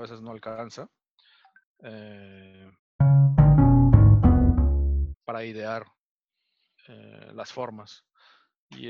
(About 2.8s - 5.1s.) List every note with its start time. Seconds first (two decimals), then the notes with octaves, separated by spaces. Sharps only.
3.00 C#3
3.38 A1 D3 D#3
3.58 F1 B2 C#4
3.93 A1 D2 G#2
4.22 E1 C2 F2 B3
4.57 C#2